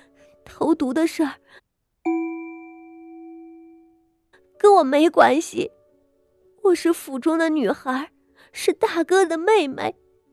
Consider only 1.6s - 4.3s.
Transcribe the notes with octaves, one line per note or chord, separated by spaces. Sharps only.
E4 F#5 D7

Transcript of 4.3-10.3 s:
跟我没关系。我是府中的女孩，是大哥的妹妹，